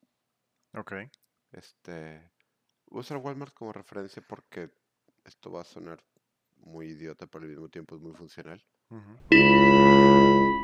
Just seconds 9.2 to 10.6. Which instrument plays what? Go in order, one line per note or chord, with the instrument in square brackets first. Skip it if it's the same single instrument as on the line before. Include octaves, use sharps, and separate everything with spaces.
[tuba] C#2 [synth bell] E4 [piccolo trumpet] B5